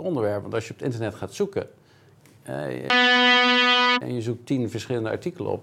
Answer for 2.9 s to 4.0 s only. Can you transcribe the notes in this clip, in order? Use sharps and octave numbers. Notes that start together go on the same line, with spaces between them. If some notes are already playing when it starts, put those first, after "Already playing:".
Already playing: B3